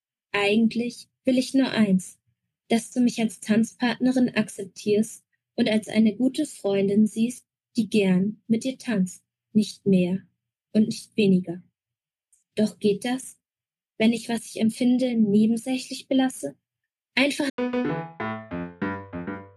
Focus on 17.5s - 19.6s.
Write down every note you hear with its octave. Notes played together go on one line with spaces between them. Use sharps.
B3
B3
D3
E3
A2
F2
G2
F2
G2